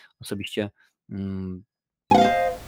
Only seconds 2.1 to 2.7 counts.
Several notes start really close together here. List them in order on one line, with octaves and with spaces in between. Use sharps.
G#5 F#5 F5 D#5 C5